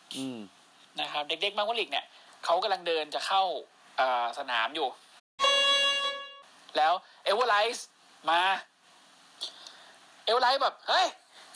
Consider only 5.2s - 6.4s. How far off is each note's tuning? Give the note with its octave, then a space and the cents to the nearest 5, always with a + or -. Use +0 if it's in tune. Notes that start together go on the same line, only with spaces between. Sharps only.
C#5 +15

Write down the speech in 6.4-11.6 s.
แล้วเอเวอร์ไลท์มาเอเวอร์ไลท์แบบเฮ้ย